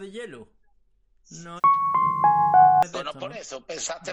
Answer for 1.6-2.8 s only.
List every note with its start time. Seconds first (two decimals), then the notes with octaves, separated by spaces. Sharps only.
1.64 C#6
1.95 C6
2.24 G#5
2.54 F#5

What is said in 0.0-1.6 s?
de hielo. No